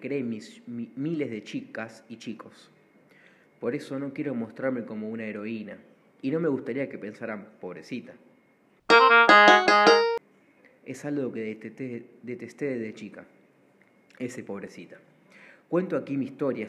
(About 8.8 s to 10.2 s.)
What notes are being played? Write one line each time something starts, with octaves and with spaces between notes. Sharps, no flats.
A#3 A#4
C4
A#3
G#3 G#4
F#4
G#3 G#4
A#4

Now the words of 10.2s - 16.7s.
Es algo que detesté, detesté desde chica, ese pobrecita. Cuento aquí mi historia